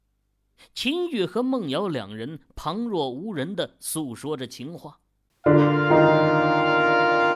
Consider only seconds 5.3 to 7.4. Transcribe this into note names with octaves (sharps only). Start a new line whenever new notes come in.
D3 D4 F4 A#4 D5 F5
D#3 D#4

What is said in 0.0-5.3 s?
秦宇和孟瑶两人旁若无人的诉说着情话。